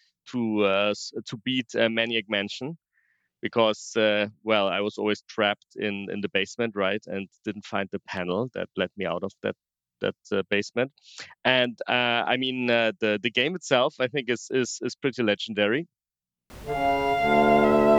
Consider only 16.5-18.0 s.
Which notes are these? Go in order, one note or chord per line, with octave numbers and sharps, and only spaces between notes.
D3
C#3 F5
D2 D3
E5